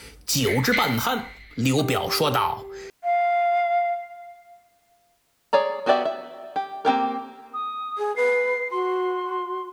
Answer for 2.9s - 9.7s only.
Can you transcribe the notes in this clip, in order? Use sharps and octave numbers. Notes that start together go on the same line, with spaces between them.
F5
G#4 C#5 D5 A#5
B3 F#4 G4 D5 E5
E5
G4
A#3 C4 G4 A#4
D#6
G#4
B4 C7
F#4 C6